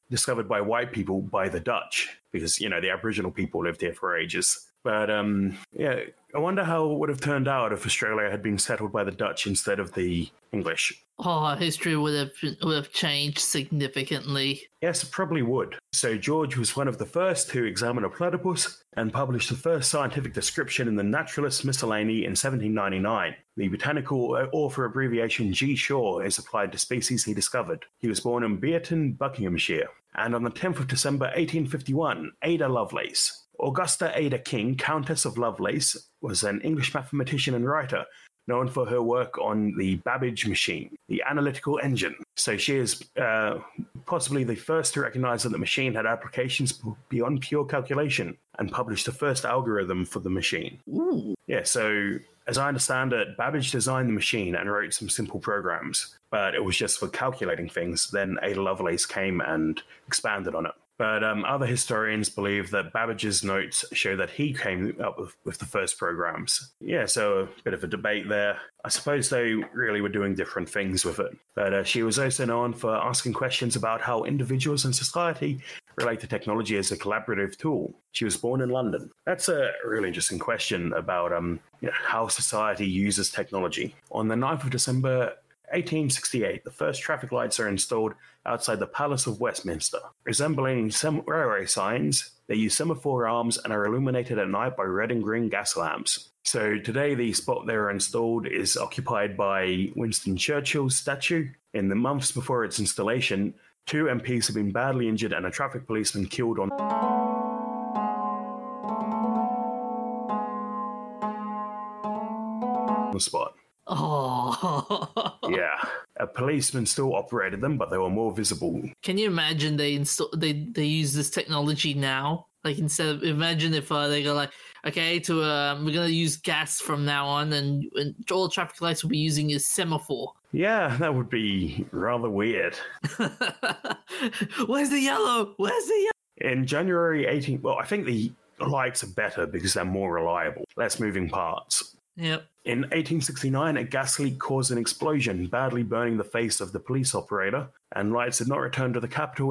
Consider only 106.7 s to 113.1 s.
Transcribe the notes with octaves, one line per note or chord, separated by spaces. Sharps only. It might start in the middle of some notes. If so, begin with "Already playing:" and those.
Already playing: C#4
G#3
A3
B3
G#3
G#3
A3
G#3
A3
B3
A3
G#3
G#3
G#3
A3
B3
A3
G#3